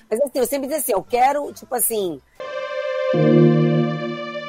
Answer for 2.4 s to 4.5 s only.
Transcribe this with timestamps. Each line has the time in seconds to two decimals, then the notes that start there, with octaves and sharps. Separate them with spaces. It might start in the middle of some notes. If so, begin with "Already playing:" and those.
Already playing: C5 D5
2.70 C5
3.13 D#3 A#3 F4 D5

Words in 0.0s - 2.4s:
Mas assim, eu sempre dizia assim, eu quero, tipo assim,